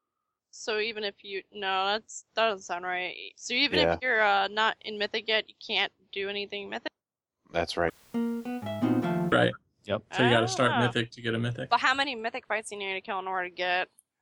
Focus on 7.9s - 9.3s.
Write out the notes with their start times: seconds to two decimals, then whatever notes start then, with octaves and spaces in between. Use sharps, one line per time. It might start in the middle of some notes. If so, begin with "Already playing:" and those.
8.14 A#3
8.45 B3
8.62 G#2 E5
8.81 A#2 B3 C4 D#4 F4 F#4
9.02 D#2 F3 A3 F4 E5 F5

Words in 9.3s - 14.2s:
right. Yep. So you got to start Ah. mythic to get a mythic. But how many Mythic fights do you need to kill in order to get?